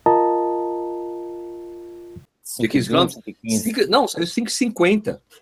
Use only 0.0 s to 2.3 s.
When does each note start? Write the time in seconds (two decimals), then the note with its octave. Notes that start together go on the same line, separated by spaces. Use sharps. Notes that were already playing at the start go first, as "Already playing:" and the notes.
0.06 F4 A#4 D#5 A5 A#5